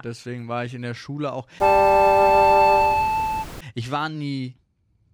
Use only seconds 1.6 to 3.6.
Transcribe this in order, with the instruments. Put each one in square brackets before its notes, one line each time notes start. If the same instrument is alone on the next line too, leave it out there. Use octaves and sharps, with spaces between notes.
[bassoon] G3 [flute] A5